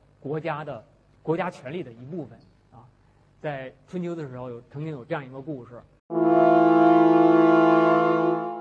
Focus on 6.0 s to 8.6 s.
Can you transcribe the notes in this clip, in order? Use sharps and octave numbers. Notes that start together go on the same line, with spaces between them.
E3 A3 E4 F4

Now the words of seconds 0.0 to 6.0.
国家的国家权力的一部分啊。在春秋的时候，有曾经有这样一个故事